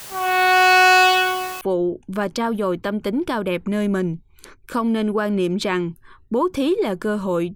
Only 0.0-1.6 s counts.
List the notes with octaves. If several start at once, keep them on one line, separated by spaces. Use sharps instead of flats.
F#4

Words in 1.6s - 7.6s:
vụ và trao dồi tâm tính cao đẹp nơi mình. Không nên quan niệm rằng bố thí là cơ hội